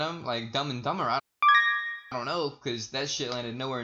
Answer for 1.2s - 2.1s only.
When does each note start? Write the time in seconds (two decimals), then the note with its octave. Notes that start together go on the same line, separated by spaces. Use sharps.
1.42 D6
1.49 G#6
1.55 A#6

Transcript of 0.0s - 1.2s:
him, like Dumb and Dumber. I